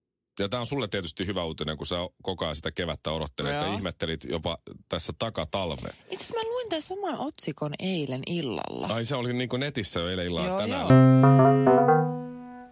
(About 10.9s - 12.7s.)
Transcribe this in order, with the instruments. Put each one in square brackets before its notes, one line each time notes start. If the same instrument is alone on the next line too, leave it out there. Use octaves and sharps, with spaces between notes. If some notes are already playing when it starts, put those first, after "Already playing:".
Already playing: [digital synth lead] C3 [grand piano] C4
[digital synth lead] C#3
C3
C#3
[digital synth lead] C3 [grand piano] B3
[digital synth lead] C#3
D#3